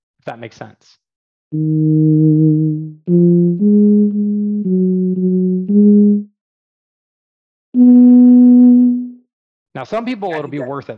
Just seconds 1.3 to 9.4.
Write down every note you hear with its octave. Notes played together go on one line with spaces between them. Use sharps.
D#3
F3
G#3
G#3
F#3
F#3
G#3
B3